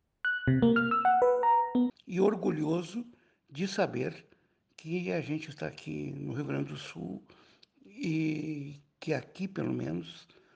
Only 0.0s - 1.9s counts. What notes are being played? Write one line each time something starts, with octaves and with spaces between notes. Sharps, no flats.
F#6
C3
A#3
F6
E6
F#5
B4
A#5
B3